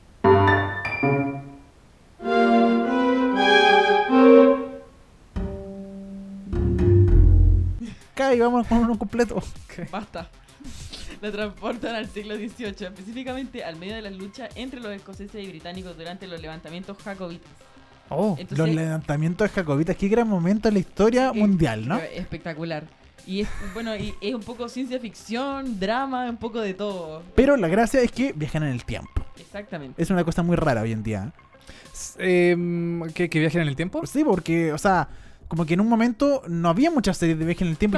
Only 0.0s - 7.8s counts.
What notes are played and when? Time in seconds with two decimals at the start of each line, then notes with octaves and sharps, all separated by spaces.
0.24 G2
0.47 A6
0.85 D7
1.03 C#3
2.22 G3 A#3 F4 F5
2.84 C4 B4
3.33 G3 G#4 G5 G#5
4.09 C4 A#4 C#5
5.36 G3
6.53 D1 F4
6.78 G2 F4
7.08 F1 A#1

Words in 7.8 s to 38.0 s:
Kai, vamos a comer uno completo. Basta. La transportan al siglo XVIII, específicamente al medio de las luchas entre los escoceses y británicos durante los levantamientos jacobitas. Oh, Entonces, Los levantamientos Jacobitas, qué gran momento en la historia mundial, ¿no? Espectacular. Y es, bueno, y es un poco ciencia ficción, drama, un poco de todo. Pero la gracia es que viajan en el tiempo. Exactamente. Es una cosa muy rara hoy en día. eh, ¿que, ¿Que viajen en el tiempo? Sí, porque, o sea, como que en un momento no había muchas series de viaje en el tiempo.